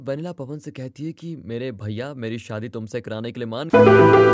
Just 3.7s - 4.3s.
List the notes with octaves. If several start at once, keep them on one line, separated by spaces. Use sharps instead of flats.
A2 B4
G4
E3 G4
G4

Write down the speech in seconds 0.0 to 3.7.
वनीला पवन से कहती है की मेरे भैया मेरी शादी तुमसे कराने के लिए मान